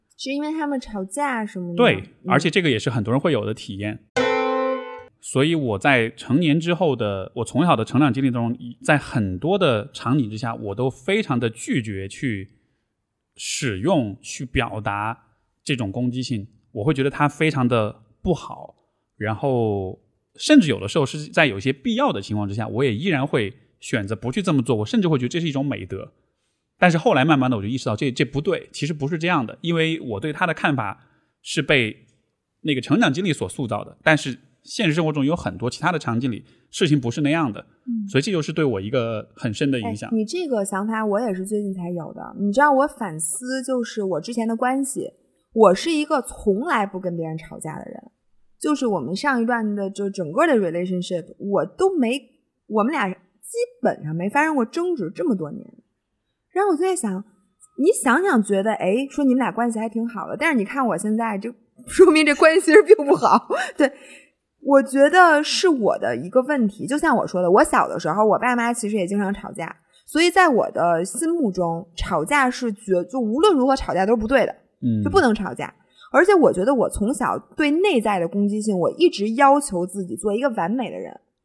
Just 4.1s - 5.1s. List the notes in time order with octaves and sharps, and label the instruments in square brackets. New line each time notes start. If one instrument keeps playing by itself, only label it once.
[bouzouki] C4 [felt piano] A4 B4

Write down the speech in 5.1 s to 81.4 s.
所以我在成年之后的，我从小的成长经历中，在很多的场景之下，我都非常的拒绝去使用、去表达。这种攻击性，我会觉得它非常的不好，然后甚至有的时候是在有些必要的情况之下，我也依然会选择不去这么做。我甚至会觉得这是一种美德。但是后来慢慢的我就意识到，这这不对，其实不是这样的，因为我对他的看法是被那个成长经历所塑造的。但是现实生活中有很多其他的场景里，事情不是那样的，所以这就是对我一个很深的影响。你这个想法我也是最近才有的。你知道我反思，就是我之前的关系。我是一个从来不跟别人吵架的人，就是我们上一段的就整个的 relationship，我都没，我们俩基本上没发生过争执这么多年。然后我就在想，你想想，觉得哎，说你们俩关系还挺好的，但是你看我现在，就说明这关系其实并不好。对，我觉得是我的一个问题。就像我说的，我小的时候，我爸妈其实也经常吵架，所以在我的心目中，吵架是绝，就无论如何吵架都是不对的。嗯，就不能吵架，而且我觉得我从小对内在的攻击性，我一直要求自己做一个完美的人，